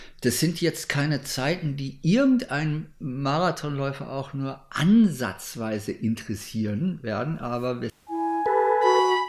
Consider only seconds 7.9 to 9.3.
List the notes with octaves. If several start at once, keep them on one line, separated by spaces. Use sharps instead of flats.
E4 G#5
G4 A4 B4
F#4 B5